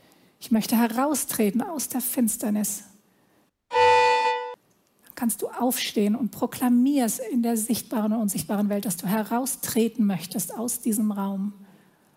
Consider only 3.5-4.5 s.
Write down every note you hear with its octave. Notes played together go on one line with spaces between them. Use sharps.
B4 A5